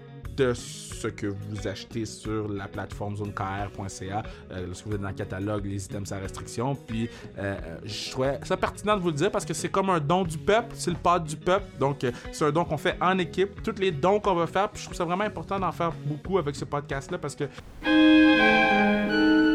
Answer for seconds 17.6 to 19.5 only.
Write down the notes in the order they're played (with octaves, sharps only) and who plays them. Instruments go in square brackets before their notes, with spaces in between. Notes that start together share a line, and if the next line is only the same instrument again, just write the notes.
[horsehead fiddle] D#4 [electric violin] C5 G#5
[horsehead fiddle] A3 G5
G#3
[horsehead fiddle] D#4 A4 [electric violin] F#6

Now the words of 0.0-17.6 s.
de ce que vous achetez sur la plateforme zonekr.ca. Euh, lorsque vous êtes dans le catalogue, les items sans restriction. Puis, euh, je trouvais ça pertinent de vous le dire parce que c'est comme un don du peuple, c'est le pas du peuple. Donc, euh, c'est un don qu'on fait en équipe. Tous les dons qu'on va faire, puis je trouve ça vraiment important d'en faire beaucoup avec ce podcast-là parce que